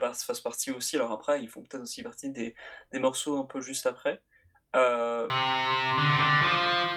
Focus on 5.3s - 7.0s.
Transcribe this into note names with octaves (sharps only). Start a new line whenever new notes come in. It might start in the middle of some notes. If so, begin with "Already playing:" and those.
Already playing: C3
D3
C3
D3
F3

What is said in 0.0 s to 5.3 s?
par- fassent partie aussi. Alors après, ils font peut-être aussi partie des, des morceaux un peu juste après. Euh,